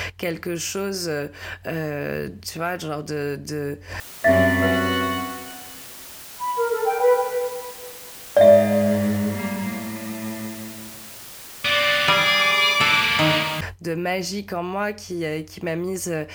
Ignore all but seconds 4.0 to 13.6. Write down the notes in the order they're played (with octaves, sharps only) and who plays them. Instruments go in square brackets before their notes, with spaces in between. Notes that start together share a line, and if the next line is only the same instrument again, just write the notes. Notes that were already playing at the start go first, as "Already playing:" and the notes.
[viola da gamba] F#2 F#3 G3 [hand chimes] C4 C#4 B6 [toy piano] E5 [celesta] A6
[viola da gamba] F#4 [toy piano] B4
[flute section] B5
A#4
A4
G5
B4
[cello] G#2 [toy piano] D5 E5
[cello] G3 A#3
A2
[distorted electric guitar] B3 C4 [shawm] D5 [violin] D6
[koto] G3 [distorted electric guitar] G#4
[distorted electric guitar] A#3 B4 [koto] A4
[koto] D#3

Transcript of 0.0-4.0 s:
quelque chose, euh, tu vois, genre de, de,